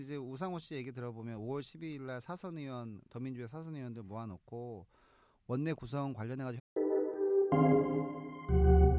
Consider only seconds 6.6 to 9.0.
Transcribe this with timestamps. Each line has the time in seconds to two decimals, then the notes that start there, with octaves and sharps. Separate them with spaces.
6.76 D#4 G4 A4 B4
7.14 G4
7.52 D#3 C4 D4 G#4 F5 C6
7.84 C6
8.49 D2 B2 F3 G4 F#5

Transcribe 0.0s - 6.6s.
이제 우상호 씨 얘기 들어보면 5월 12일 날 사선 의원 더민주의 사선 의원들 모아놓고 원내 구성 관련해 가지고